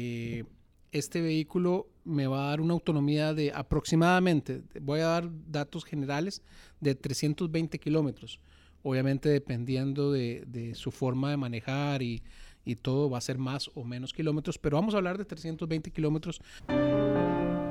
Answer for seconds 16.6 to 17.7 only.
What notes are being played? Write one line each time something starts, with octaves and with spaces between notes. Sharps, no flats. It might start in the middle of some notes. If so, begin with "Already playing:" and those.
C3 D4 D5
G#3
F3
F3